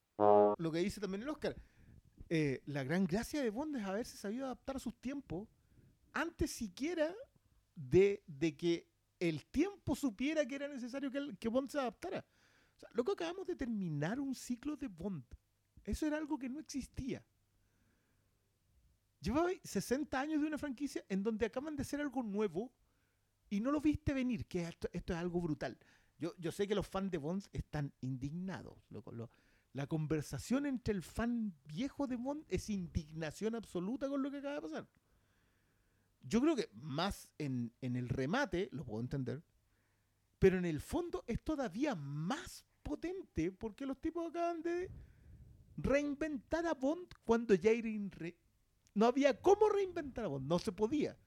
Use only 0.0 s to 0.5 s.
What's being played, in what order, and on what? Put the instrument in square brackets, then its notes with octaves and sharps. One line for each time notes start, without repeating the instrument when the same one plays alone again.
[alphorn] G#2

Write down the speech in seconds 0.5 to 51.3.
lo que dice también el Oscar, eh, la gran gracia de Bond es haberse sabido adaptar a sus tiempos antes siquiera de, de que el tiempo supiera que era necesario que, el- que Bond se adaptara. O sea, loco, acabamos de terminar un ciclo de Bond. Eso era algo que no existía. Llevaba 60 años de una franquicia en donde acaban de hacer algo nuevo y no lo viste venir, que esto, esto es algo brutal. Yo, sé que los fans de Bond están indignados. Lo- la conversación entre el fan viejo de Bond es indignación absoluta con lo que acaba de pasar. Yo creo que más en, en el remate, lo puedo entender, pero en el fondo es todavía más potente porque los tipos acaban de reinventar a Bond cuando ya era no había cómo reinventar a Bond, no se podía.